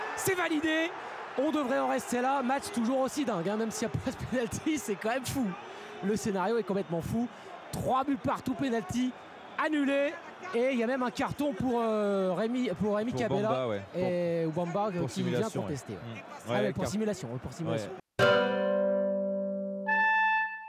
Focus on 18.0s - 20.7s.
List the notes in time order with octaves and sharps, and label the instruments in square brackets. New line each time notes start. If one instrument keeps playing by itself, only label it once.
[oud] G3 B3 [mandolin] C5 D5 F6
[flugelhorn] A5